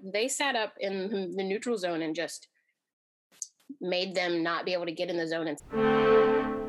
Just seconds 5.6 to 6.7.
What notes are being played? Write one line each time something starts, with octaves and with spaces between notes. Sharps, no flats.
D3 A3 C4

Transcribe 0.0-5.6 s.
They sat up in the neutral zone and just made them not be able to get in the zone and